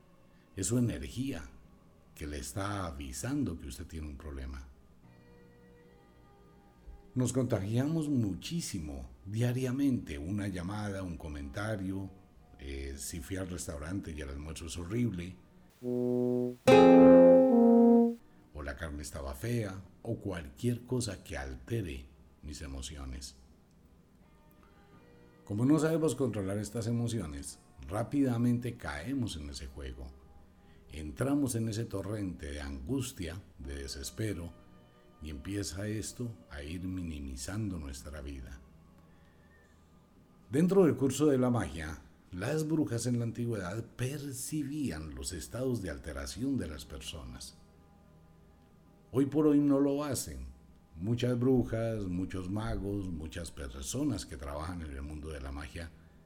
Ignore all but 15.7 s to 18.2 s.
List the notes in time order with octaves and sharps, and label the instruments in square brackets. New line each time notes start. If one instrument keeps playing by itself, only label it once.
[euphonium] B2
[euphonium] F2 [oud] C4 G#4
[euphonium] A#3